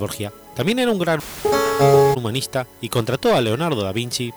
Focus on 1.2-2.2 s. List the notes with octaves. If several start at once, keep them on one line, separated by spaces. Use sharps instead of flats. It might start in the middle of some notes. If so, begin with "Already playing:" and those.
G#4
C#4 A4
C#3
G#4